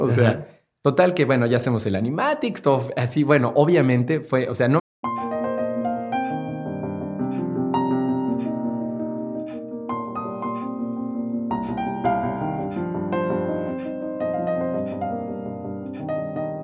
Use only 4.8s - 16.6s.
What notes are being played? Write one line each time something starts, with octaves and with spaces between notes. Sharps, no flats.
A#2 C6
A#3 G5
D#5
A#2 C5
A#2 D#5
A#2
F5
A#3
C4 G5
D#3
D#3
G2
G2
G2
C3
F3
C3
C3 A#5
C3
C3
A#2
D#4
A#2
D#4
D#4
D#4
D#4
A#3
A#3
A#2 C6
G3
D#6
G3
A#2 C6
C4
A#2
C4
A#2
A#2
C2 A#5
C2
G5
C2
C2 F5
C2
D#3
G2
F3
G2
F3 C5
G2
D#4
C4
D#4
D#4
F2 D#5
F3 F5
D#5
C4 C5
G2 D#5
G2
F5
A#3
G2
G2
G2
C4
D#3
D#5
G3
D#3 D#5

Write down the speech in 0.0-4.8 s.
O sea, total que, bueno, ya hacemos el animatic, todo así, bueno, obviamente fue, o sea, no